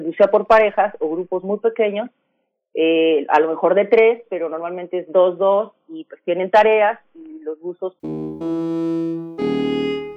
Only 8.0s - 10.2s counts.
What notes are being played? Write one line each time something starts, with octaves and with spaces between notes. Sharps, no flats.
D#2
E3
D#1 G#4